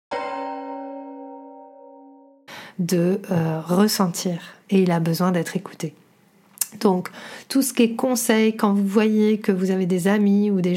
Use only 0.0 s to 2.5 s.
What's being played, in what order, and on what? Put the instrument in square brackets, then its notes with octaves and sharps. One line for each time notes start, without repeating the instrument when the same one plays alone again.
[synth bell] C#4 B4 C#5 D5 G5 A#5